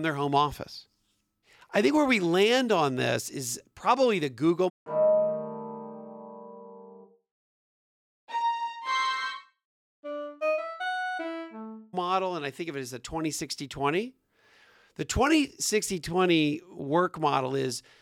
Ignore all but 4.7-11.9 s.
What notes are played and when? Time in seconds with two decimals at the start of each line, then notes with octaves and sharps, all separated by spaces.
4.86 D#3 G3 A3 D#5
8.29 A#5
8.85 C6 C#6 E6 G6 A#6 C7
10.04 D4
10.41 D#5
10.58 E5
10.80 F#5
11.19 E4
11.53 A3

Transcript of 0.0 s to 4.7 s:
their home office. I think where we land on this is probably the Google